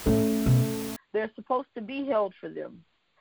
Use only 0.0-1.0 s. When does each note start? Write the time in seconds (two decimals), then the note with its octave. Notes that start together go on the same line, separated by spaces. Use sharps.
0.06 A2 A3 C#4
0.46 B2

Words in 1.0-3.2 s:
they're supposed to be held for them.